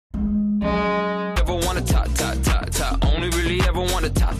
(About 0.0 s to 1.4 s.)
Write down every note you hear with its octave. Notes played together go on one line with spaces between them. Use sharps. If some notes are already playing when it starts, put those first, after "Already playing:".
G#3
F#3 G#3 C#4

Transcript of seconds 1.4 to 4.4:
ever wanna top, top, top, top. Only really ever wanna top,